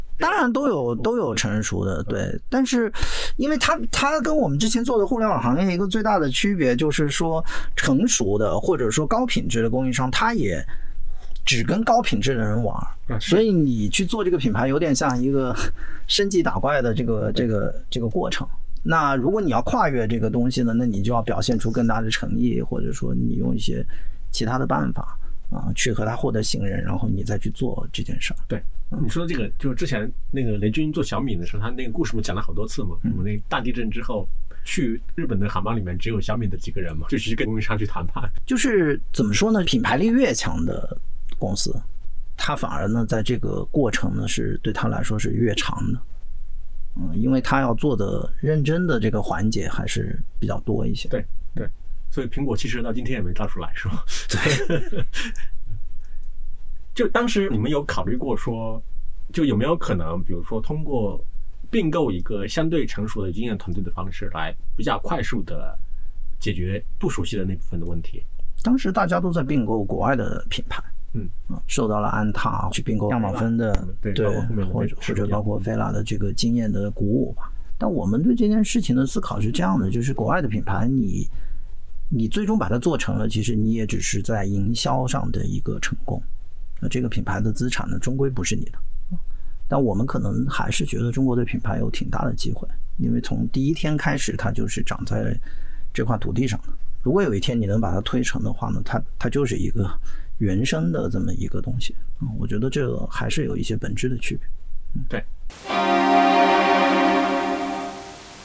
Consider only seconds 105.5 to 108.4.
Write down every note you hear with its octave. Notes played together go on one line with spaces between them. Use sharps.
G3 C#4 D#4 F4 G4